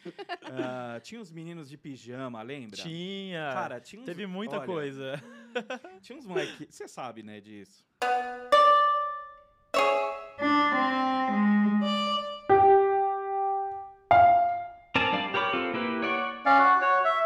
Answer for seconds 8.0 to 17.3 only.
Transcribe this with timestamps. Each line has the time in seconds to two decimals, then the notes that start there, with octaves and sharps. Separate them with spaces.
8.02 B3
8.52 C#5 D5
9.74 G#4 C#5 E5
10.40 D4
10.76 C4
11.32 G#3
11.82 D5
12.49 G4
14.11 F5
14.95 C4 A#4 D5 G#5 A5
15.12 G3 D4 D5 F5 D6
15.34 G4 A#4 C#5 B5 D6
15.53 C4 F4 A4
15.74 A#3 E4 G4 B4
16.02 C#5 D5 F#5 C#6
16.46 C#4 D5 F5
16.59 F#4
16.81 F#4 C#5
17.05 E5